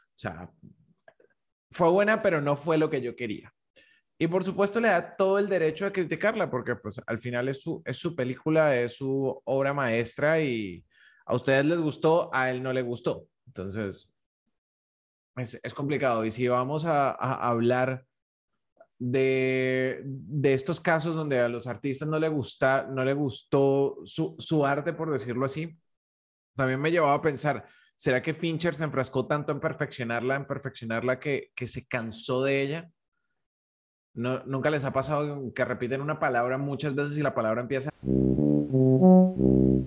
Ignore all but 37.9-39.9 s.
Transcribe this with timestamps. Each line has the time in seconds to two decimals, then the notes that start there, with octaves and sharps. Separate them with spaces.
38.05 C2
38.36 D2
38.71 C3
39.00 F#3
39.37 C2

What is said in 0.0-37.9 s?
O sea, fue buena, pero no fue lo que yo quería. Y por supuesto le da todo el derecho a criticarla, porque pues al final es su, es su película, es su obra maestra y a ustedes les gustó, a él no le gustó. Entonces, es, es complicado. Y si vamos a, a hablar de, de, estos casos donde a los artistas no le, gusta, no le gustó su, su arte, por decirlo así, también me llevaba a pensar, ¿será que Fincher se enfrascó tanto en perfeccionarla, en perfeccionarla que, que se cansó de ella? No, ¿Nunca les ha pasado que repiten una palabra muchas veces y la palabra empieza